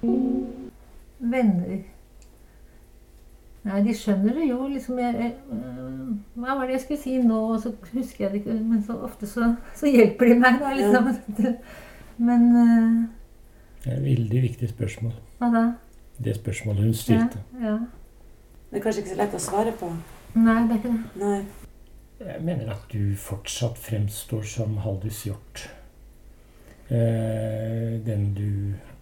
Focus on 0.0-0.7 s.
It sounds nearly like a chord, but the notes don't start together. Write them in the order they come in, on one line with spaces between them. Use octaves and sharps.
A#3 F#4 C4